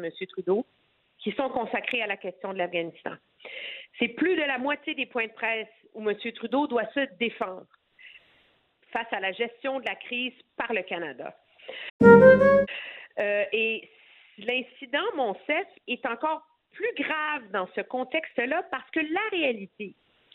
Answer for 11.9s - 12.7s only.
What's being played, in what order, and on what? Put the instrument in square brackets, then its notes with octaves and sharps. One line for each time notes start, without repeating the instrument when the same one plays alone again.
[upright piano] G#1 G#2 G3 [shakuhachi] A#4
[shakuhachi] C5
C#5